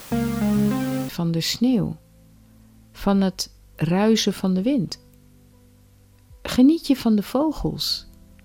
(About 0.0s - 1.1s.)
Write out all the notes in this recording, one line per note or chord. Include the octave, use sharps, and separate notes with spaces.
C#2 A#3
G#3
C#3
C4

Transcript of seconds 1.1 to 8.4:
van de sneeuw, van het ruisen van de wind? Geniet je van de vogels,